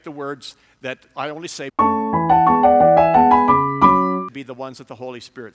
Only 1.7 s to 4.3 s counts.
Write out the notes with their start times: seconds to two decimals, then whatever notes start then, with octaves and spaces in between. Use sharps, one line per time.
1.79 A3 C#4 A5 C#6
2.13 E3 G#5 B5
2.30 F#5 A5
2.46 G#3 B3 A5 C#6
2.63 D5 F#5
2.80 E3 D5 F#5
2.97 E5 G#5
3.14 G#3 B3 F#5 A5
3.31 G#5 B5
3.48 C#3 B5 D6
3.81 F#3 C#4 B5 D6